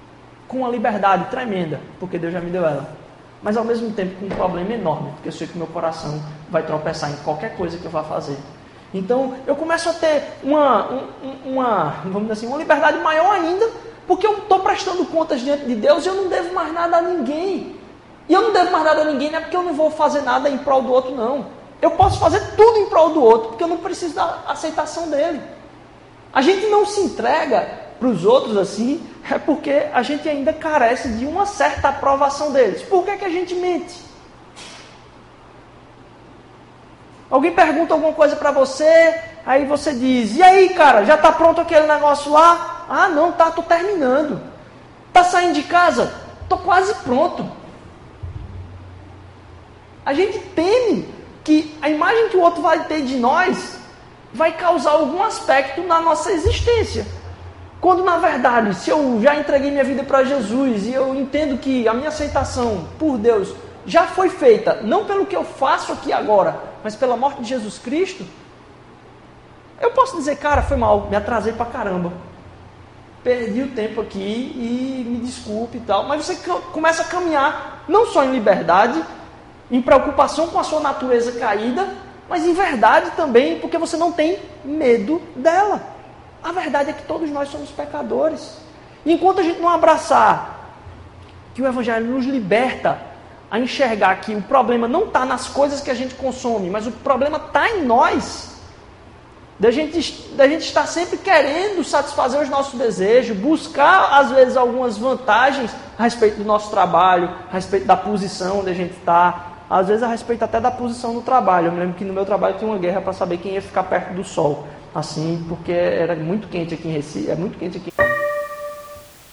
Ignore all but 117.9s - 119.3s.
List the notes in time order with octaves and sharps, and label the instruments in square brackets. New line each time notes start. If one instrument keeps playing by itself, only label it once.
[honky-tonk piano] D5 A#6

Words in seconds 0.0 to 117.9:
com uma liberdade tremenda, porque Deus já me deu ela. Mas ao mesmo tempo com um problema enorme, porque eu sei que meu coração vai tropeçar em qualquer coisa que eu vá fazer. Então eu começo a ter uma, uma, vamos dizer assim, uma liberdade maior ainda, porque eu estou prestando contas diante de Deus e eu não devo mais nada a ninguém. E eu não devo mais nada a ninguém, não é porque eu não vou fazer nada em prol do outro, não. Eu posso fazer tudo em prol do outro, porque eu não preciso da aceitação dele. A gente não se entrega para os outros assim, é porque a gente ainda carece de uma certa aprovação deles. Por que, que a gente mente? Alguém pergunta alguma coisa para você, aí você diz: "E aí, cara, já está pronto aquele negócio lá?" "Ah, não, tá, tô terminando." "Tá saindo de casa?" "Tô quase pronto." A gente teme que a imagem que o outro vai ter de nós vai causar algum aspecto na nossa existência. Quando na verdade, se eu já entreguei minha vida para Jesus e eu entendo que a minha aceitação por Deus já foi feita, não pelo que eu faço aqui agora, mas pela morte de Jesus Cristo, eu posso dizer, cara, foi mal, me atrasei pra caramba. Perdi o tempo aqui e me desculpe e tal. Mas você começa a caminhar não só em liberdade, em preocupação com a sua natureza caída, mas em verdade também, porque você não tem medo dela. A verdade é que todos nós somos pecadores. E enquanto a gente não abraçar que o Evangelho nos liberta a enxergar que o problema não está nas coisas que a gente consome, mas o problema está em nós. Da gente, da gente estar sempre querendo satisfazer os nossos desejos, buscar às vezes algumas vantagens a respeito do nosso trabalho, a respeito da posição onde a gente está, às vezes a respeito até da posição no trabalho. Eu me lembro que no meu trabalho tinha uma guerra para saber quem ia ficar perto do sol, assim, porque era muito quente aqui em Recife, é muito quente aqui